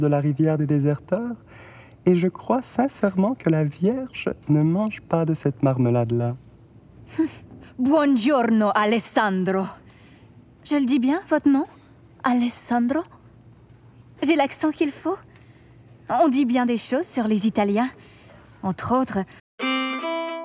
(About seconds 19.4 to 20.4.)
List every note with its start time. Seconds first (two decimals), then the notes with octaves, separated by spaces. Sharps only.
19.59 C4 D6
20.01 E4